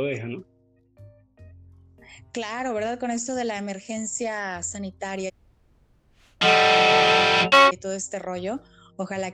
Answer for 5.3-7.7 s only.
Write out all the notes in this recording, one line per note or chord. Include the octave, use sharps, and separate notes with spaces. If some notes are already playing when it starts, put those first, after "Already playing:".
F3 G3 A4 D#5 F#5
C#4 F#4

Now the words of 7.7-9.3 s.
y todo este rollo, ojalá